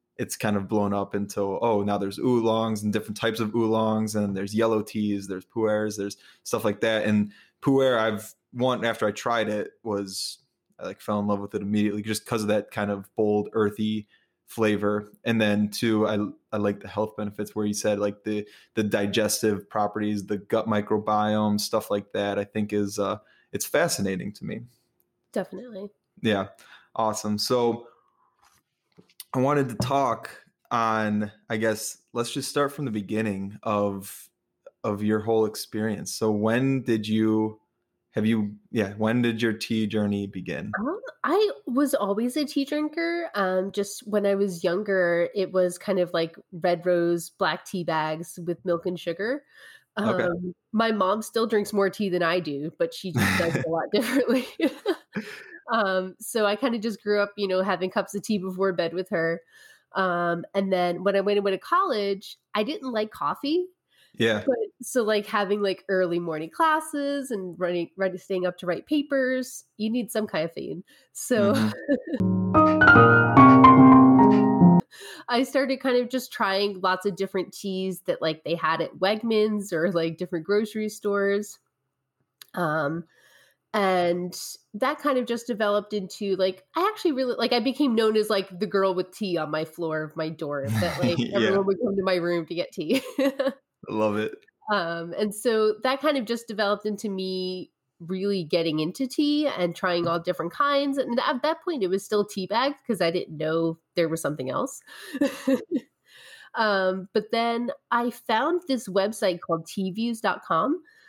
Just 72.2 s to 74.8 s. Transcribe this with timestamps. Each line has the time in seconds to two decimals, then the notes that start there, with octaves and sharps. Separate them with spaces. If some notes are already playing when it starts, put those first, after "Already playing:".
Already playing: G#2 F#3
72.54 D#4 D#6
72.81 F#6
72.87 F6
72.95 A#2 D#6
73.37 C3 C#6
73.64 C6
73.77 C3
73.92 C6
74.18 G#3 A#5
74.61 F3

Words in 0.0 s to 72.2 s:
it's kind of blown up into oh now there's oolongs and different types of oolongs and there's yellow teas there's pu'ers there's stuff like that and pu'er i've one after i tried it was i like fell in love with it immediately just because of that kind of bold earthy flavor and then two i i like the health benefits where you said like the the digestive properties the gut microbiome stuff like that i think is uh it's fascinating to me Definitely. yeah, awesome. So I wanted to talk on I guess let's just start from the beginning of of your whole experience. So when did you have you yeah, when did your tea journey begin? Um, I was always a tea drinker. Um, just when I was younger, it was kind of like red rose, black tea bags with milk and sugar. Okay. Um, my mom still drinks more tea than I do, but she just does it a lot differently. um, so I kind of just grew up, you know, having cups of tea before bed with her. Um, and then when I went away to college, I didn't like coffee. Yeah. But so like having like early morning classes and running ready staying up to write papers, you need some caffeine. So Mhm.